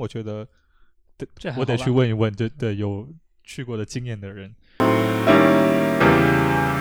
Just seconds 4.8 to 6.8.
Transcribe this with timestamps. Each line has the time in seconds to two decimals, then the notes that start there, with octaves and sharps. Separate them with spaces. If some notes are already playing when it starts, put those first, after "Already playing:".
Already playing: A2 F#3 A3 C4 D#4
5.27 D#3 G3 A#3 C#4 E4
6.00 E2 C#3 E3 G3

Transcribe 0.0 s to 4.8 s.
我觉得。这我得去问一问，对对，有去过的经验的人。